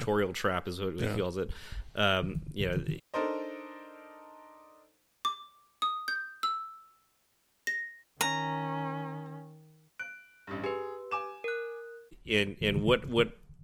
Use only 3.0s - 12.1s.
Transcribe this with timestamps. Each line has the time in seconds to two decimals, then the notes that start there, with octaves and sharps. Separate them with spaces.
3.14 D4 D#4 A4 A#4 C5 D#5
5.25 D6
5.82 D#6
6.08 G6
6.43 E6
7.67 A#6
8.21 D#3 C#4 A#5
9.99 F#6 D7
10.47 A1 G2
10.64 G4 G#4 B4
11.11 G#5 D6 E7
11.44 A#4 F#6